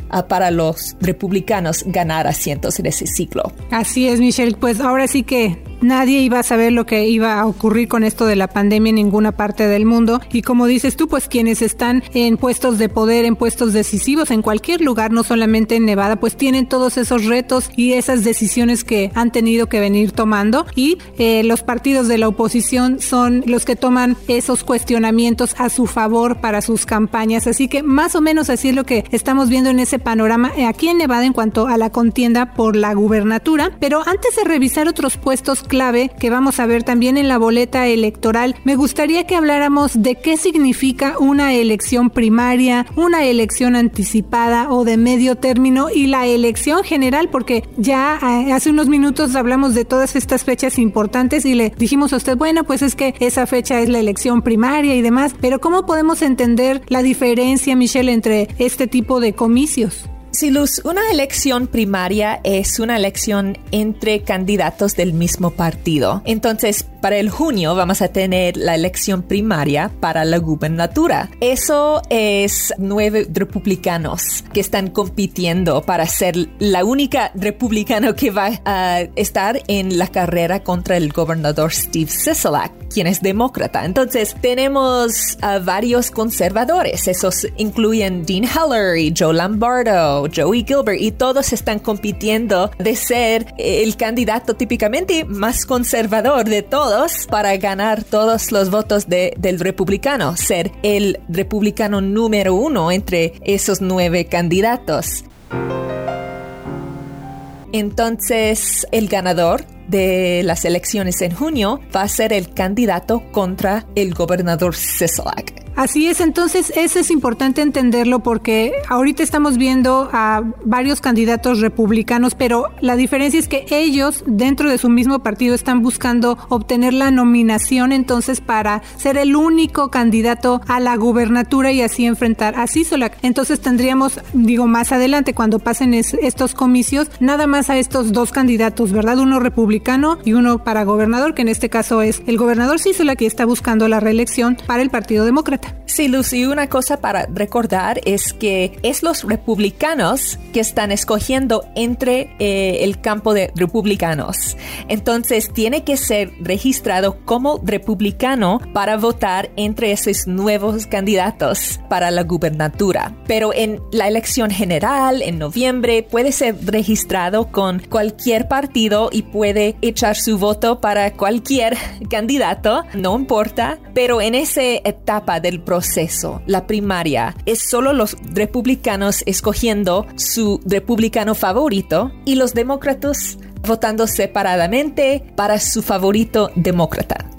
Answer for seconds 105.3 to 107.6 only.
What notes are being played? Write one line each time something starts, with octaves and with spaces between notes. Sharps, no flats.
C2 C3 F3 A#4
C5
D#5
F5
D#2 C#3 F3
G5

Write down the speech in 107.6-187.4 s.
Entonces, el ganador de las elecciones en junio va a ser el candidato contra el gobernador Sisolak. Así es, entonces eso es importante entenderlo porque ahorita estamos viendo a varios candidatos republicanos, pero la diferencia es que ellos dentro de su mismo partido están buscando obtener la nominación entonces para ser el único candidato a la gubernatura y así enfrentar a Sisolak. Entonces tendríamos, digo, más adelante cuando pasen estos comicios, nada más a estos dos candidatos, ¿verdad? Uno republicano y uno para gobernador, que en este caso es el gobernador Sisolak que está buscando la reelección para el Partido Demócrata. Contienda. Sí, Lucy, una cosa para recordar es que es los republicanos que están escogiendo entre eh, el campo de republicanos. Entonces, tiene que ser registrado como republicano para votar entre esos nuevos candidatos para la gubernatura. Pero en la elección general, en noviembre, puede ser registrado con cualquier partido y puede echar su voto para cualquier candidato, no importa. Pero en esa etapa del proceso, la primaria, es solo los republicanos escogiendo su republicano favorito y los demócratas votando separadamente para su favorito demócrata.